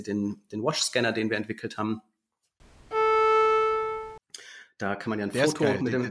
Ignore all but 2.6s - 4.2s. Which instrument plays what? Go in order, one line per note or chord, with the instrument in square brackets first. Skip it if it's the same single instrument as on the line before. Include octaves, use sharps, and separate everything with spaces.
[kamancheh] A4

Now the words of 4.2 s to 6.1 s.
da kann man ja ein Der Foto mit dem.